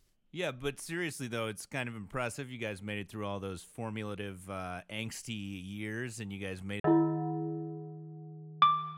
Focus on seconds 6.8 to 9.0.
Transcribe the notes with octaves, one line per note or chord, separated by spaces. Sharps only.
D#3 E4 D#5
D6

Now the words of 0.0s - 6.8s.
Yeah, but seriously though, it's kind of impressive. You guys made it through all those formulative, uh, angsty years, and you guys made